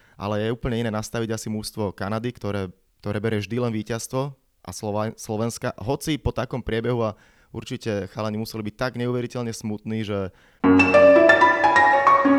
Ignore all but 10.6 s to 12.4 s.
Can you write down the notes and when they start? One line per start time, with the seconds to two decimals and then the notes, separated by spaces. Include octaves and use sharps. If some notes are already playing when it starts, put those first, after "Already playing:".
10.64 F#2
10.79 E7
10.94 D5
11.16 E4
11.29 A6
11.41 B5
11.64 G#5
11.76 A#6
11.93 C#5
12.07 C#6
12.25 C#4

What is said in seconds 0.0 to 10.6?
Ale je úplne iné nastaviť asi mústvo Kanady, ktoré, ktoré berie vždy len víťazstvo a Slovenska, hoci po takom priebehu a určite chalani museli byť tak neuveriteľne smutní, že